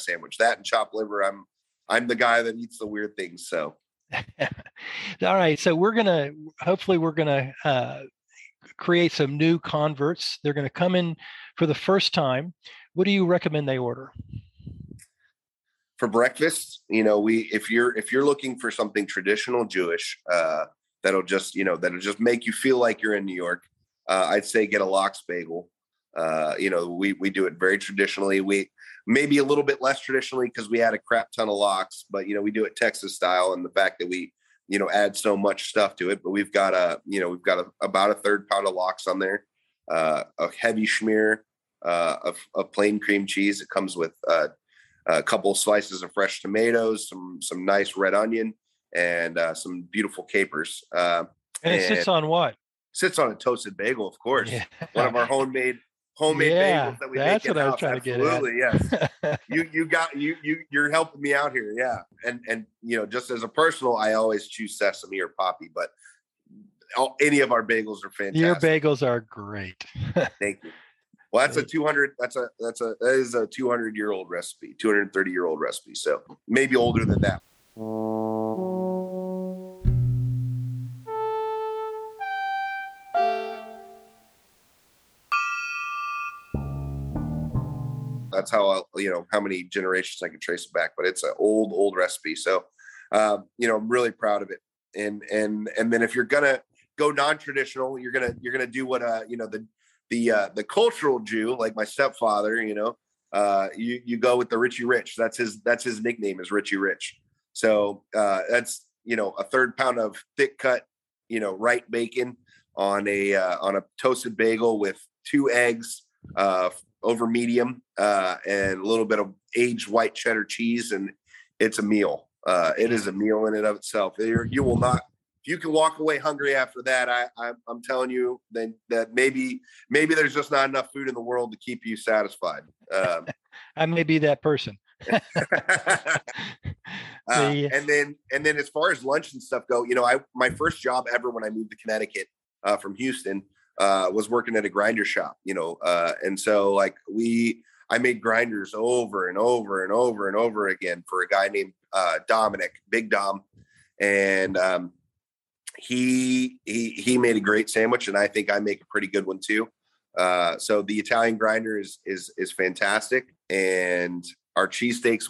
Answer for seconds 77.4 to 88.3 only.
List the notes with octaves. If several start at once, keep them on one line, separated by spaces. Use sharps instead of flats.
A2
F#3
F#3
B2 C4
A4
G5
A3 G4 F5
D6 F6 D#7 E7
C#2
D#1 D#2 D4
B2 D3 G#3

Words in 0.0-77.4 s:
sandwich. That and chopped liver. I'm I'm the guy that eats the weird things. So. All right. So we're gonna hopefully we're gonna uh, create some new converts. They're gonna come in for the first time. What do you recommend they order? For breakfast, you know, we if you're if you're looking for something traditional Jewish, uh, that'll just you know that'll just make you feel like you're in New York. Uh, I'd say get a lox bagel. Uh, you know, we we do it very traditionally. We maybe a little bit less traditionally because we had a crap ton of lox, but you know, we do it Texas style, and the fact that we you know add so much stuff to it. But we've got a you know we've got a, about a third pound of lox on there, uh, a heavy schmear uh, of, of plain cream cheese. It comes with uh, a couple slices of fresh tomatoes, some some nice red onion, and uh, some beautiful capers. Uh, and it sits on what? Sits on a toasted bagel, of course. Yeah. One of our homemade homemade yeah, bagels that we that's make what I was trying Absolutely, to get yes. you you got you you you're helping me out here, yeah. And and you know, just as a personal, I always choose sesame or poppy, but all, any of our bagels are fantastic. Your bagels are great. Thank you. Well, that's a 200. That's a that's a that is a 200 year old recipe, 230 year old recipe. So maybe older than that.